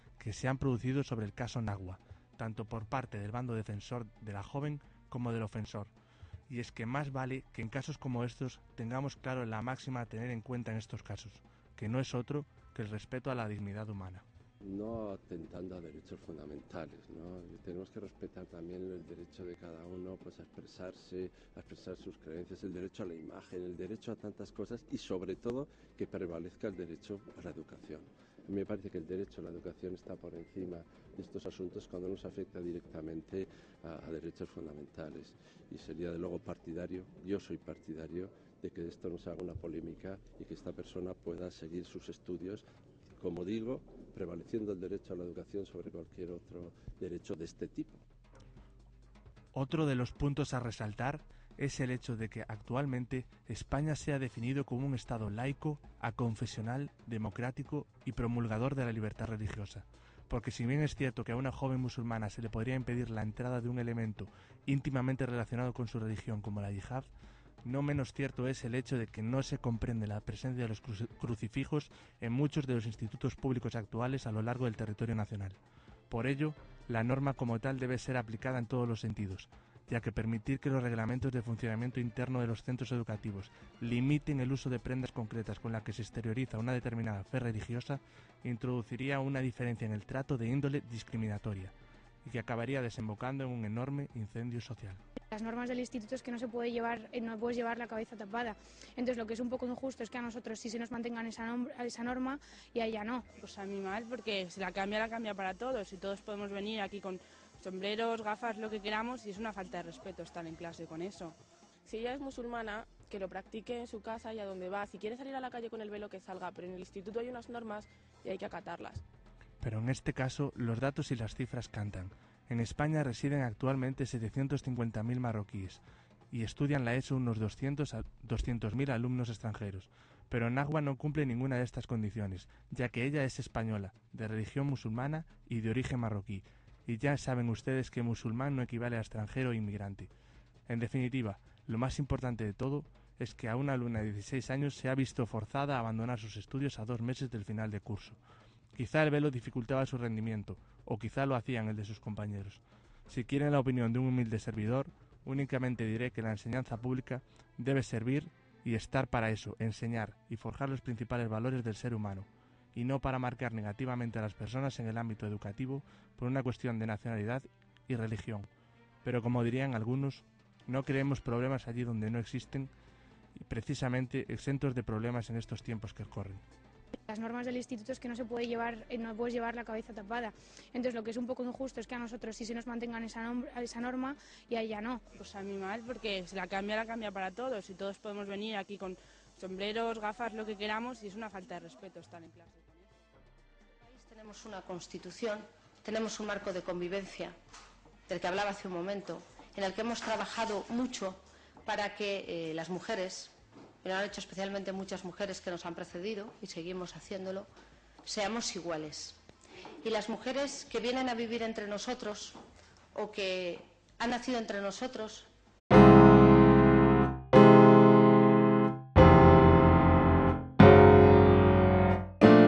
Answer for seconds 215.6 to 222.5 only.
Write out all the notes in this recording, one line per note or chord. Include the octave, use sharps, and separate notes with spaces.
C2 C3 E3 G#3
C3 E3 G#3
F1 E2 C3
G#1 F#2 C#3 F#3
A#2 F3 A3 D4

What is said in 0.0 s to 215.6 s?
que se han producido sobre el caso Nagua, tanto por parte del bando defensor de la joven como del ofensor. Y es que más vale que en casos como estos tengamos claro la máxima a tener en cuenta en estos casos, que no es otro que el respeto a la dignidad humana. no atentando a derechos fundamentales, ¿no? Tenemos que respetar también el derecho de cada uno pues, a expresarse, a expresar sus creencias, el derecho a la imagen, el derecho a tantas cosas y sobre todo que prevalezca el derecho a la educación. Me parece que el derecho a la educación está por encima de estos asuntos cuando nos afecta directamente a, a derechos fundamentales. Y sería de luego partidario, yo soy partidario de que de esto no se haga una polémica y que esta persona pueda seguir sus estudios como digo, prevaleciendo el derecho a la educación sobre cualquier otro derecho de este tipo. Otro de los puntos a resaltar es el hecho de que actualmente España se ha definido como un Estado laico, aconfesional, democrático y promulgador de la libertad religiosa. Porque si bien es cierto que a una joven musulmana se le podría impedir la entrada de un elemento íntimamente relacionado con su religión como la yihad, no menos cierto es el hecho de que no se comprende la presencia de los cruci- crucifijos en muchos de los institutos públicos actuales a lo largo del territorio nacional. Por ello, la norma como tal debe ser aplicada en todos los sentidos, ya que permitir que los reglamentos de funcionamiento interno de los centros educativos limiten el uso de prendas concretas con las que se exterioriza una determinada fe religiosa introduciría una diferencia en el trato de índole discriminatoria y que acabaría desembocando en un enorme incendio social. Las normas del instituto es que no se puede llevar, eh, no puedes llevar la cabeza tapada. Entonces lo que es un poco injusto es que a nosotros sí se nos mantengan esa, nom- esa norma y a ella no. Pues a mí mal, porque si la cambia, la cambia para todos y todos podemos venir aquí con sombreros, gafas, lo que queramos y es una falta de respeto estar en clase con eso. Si ella es musulmana, que lo practique en su casa y a donde va. Si quiere salir a la calle con el velo, que salga, pero en el instituto hay unas normas y hay que acatarlas. Pero en este caso, los datos y las cifras cantan. En España residen actualmente 750.000 marroquíes y estudian la ESO unos 200 a 200.000 alumnos extranjeros. Pero Nagua no cumple ninguna de estas condiciones, ya que ella es española, de religión musulmana y de origen marroquí. Y ya saben ustedes que musulmán no equivale a extranjero o inmigrante. En definitiva, lo más importante de todo es que a una alumna de 16 años se ha visto forzada a abandonar sus estudios a dos meses del final de curso. Quizá el velo dificultaba su rendimiento, o quizá lo hacían el de sus compañeros. Si quieren la opinión de un humilde servidor, únicamente diré que la enseñanza pública debe servir y estar para eso, enseñar y forjar los principales valores del ser humano, y no para marcar negativamente a las personas en el ámbito educativo por una cuestión de nacionalidad y religión. Pero como dirían algunos, no creemos problemas allí donde no existen y precisamente exentos de problemas en estos tiempos que corren. Las normas del instituto es que no se puede llevar, eh, no puedes llevar la cabeza tapada. Entonces lo que es un poco injusto es que a nosotros sí se nos mantengan esa, nom- esa norma y a ella no. Pues a mí mal, porque si la cambia, la cambia para todos y todos podemos venir aquí con sombreros, gafas, lo que queramos y es una falta de respeto estar en clase. Tenemos una constitución, tenemos un marco de convivencia del que hablaba hace un momento, en el que hemos trabajado mucho para que eh, las mujeres, y lo han hecho especialmente muchas mujeres que nos han precedido y seguimos haciéndolo, seamos iguales. Y las mujeres que vienen a vivir entre nosotros o que han nacido entre nosotros,